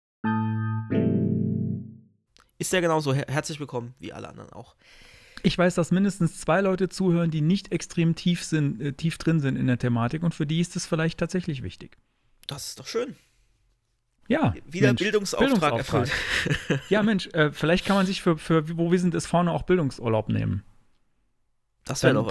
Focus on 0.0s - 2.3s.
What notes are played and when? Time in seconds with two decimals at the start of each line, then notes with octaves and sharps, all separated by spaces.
0.24 A2 A5 D#6 G6
0.90 G#2 C3 E3 F#3 G3 A3